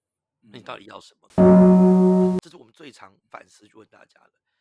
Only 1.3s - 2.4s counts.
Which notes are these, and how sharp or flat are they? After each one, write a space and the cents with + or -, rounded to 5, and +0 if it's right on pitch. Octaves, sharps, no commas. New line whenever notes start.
F#3 +0 F#4 -25 D#5 +0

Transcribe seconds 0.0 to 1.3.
你到底要什么？